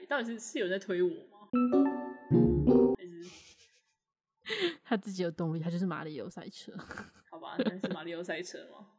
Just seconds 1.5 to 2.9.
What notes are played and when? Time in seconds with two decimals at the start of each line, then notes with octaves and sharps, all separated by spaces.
1.53 B3 E6
1.72 C#4 F#4 D5
1.85 A5
2.31 C3 D#3 F3 A#3 F4 G#4
2.46 C#2 D3
2.67 B3 C4 F#4 G4 A#4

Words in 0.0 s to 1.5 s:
到底是是有人在推我吗？